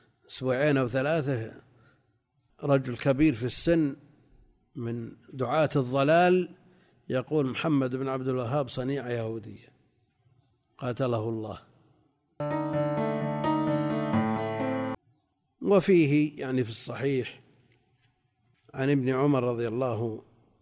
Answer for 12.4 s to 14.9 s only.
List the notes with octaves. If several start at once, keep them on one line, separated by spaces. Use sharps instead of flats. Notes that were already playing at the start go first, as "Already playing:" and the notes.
Already playing: D3
D#4
D3
A3
D3
D#4
D3
A3
A2
A3
C4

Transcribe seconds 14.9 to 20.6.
وفيه يعني في الصحيح عن ابن عمر رضي الله